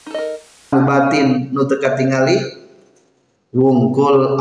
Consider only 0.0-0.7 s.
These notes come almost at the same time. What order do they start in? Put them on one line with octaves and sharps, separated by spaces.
D#4 A4 D#5 A#4